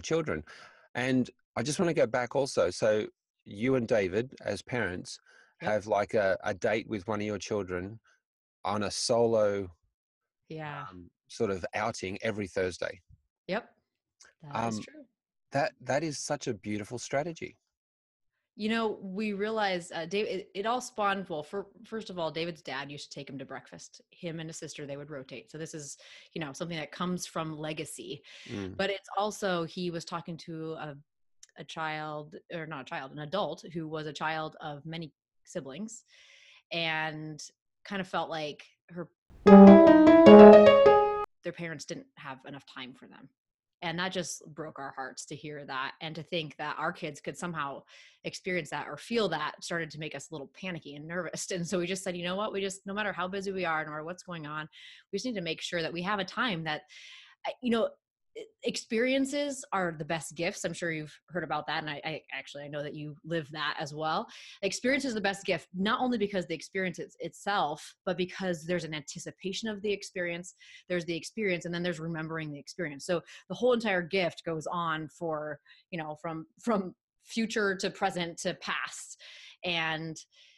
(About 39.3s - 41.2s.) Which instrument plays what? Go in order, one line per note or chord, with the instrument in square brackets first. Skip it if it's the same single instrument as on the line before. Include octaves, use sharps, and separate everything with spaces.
[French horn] G3 [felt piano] G#4
[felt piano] E4
D#4
E4
[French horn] G#3 [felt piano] C#5
[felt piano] E5
D#5
C#5
G#4